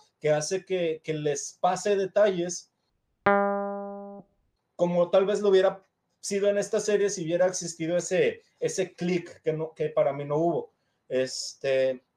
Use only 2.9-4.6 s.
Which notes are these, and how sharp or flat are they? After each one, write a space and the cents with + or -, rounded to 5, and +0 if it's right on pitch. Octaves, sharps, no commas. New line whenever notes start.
G3 +35